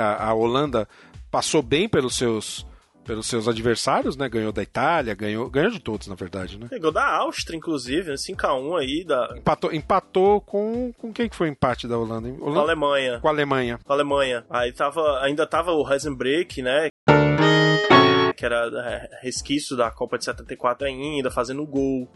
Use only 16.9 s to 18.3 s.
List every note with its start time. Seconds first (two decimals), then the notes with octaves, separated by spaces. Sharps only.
17.08 D2 D4 A4 A#4
17.38 D#3 G#4 D#5
17.90 A1 C3 C#4 F#4 A4 C#6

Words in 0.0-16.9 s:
A, a Holanda passou bem pelos seus pelos seus adversários, né? Ganhou da Itália, ganhou, ganhou de todos, na verdade, né? Ganhou da Áustria, inclusive, 5x1 aí. Da... Empatou, empatou com. Com quem que foi o empate da Holanda? Holanda? Com a Alemanha. Com a Alemanha. Com a Alemanha. Aí tava, ainda tava o Heisenbreak, né?